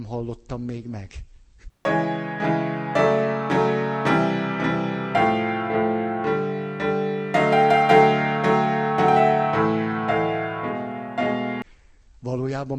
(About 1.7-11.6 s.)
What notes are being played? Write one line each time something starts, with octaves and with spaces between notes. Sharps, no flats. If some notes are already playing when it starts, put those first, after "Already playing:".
C#3 E3 G#3 C#5 D#5
C#3 E3 G#3
C#3 F#3 A3 D5 E5
C#3 F#3 A3
C3 E3 G3
C3 E3 G3
A2 F3 A3 F5 G5
A2 F3 A3
D3 G3
D3 G3
D3 F#3 A3 D#5 F5
F5 G5
F5 G5
D3 F#3 A3 F5 G5
D3 F#3 A3
D3 F#3 A3 F#5
G5
E5 F#5
A2 E3 A3
A2 E3 A3 D#5 F5
B2 G#3
B2 G#3 D#5 F5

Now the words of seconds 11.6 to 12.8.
Valójában